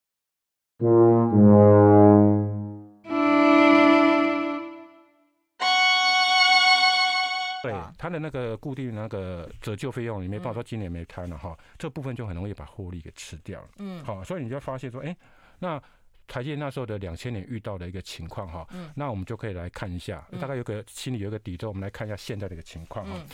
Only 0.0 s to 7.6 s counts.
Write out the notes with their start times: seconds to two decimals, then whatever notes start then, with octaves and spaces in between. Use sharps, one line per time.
0.82 A#2
1.33 G#2
3.09 D4 E4
5.61 F#5 C#6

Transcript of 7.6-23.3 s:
对，它的那个固定那个折旧费用，你没办法说今年没摊了哈，这部分就很容易把获利给吃掉了。嗯，好，所以你就发现说，哎，那。台积那时候的两千年遇到的一个情况哈，那我们就可以来看一下，大概有个心里有个底之后，我们来看一下现在的一个情况哈。